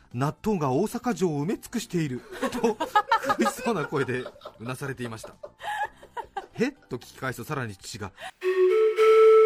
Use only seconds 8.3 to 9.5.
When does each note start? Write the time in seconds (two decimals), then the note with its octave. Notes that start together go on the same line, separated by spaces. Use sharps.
8.43 F#4
8.69 A4
8.96 A4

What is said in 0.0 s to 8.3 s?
納豆が大阪城を埋め尽くしていると苦しそうな声でうなされていました。へっと聞き返すとさらに父が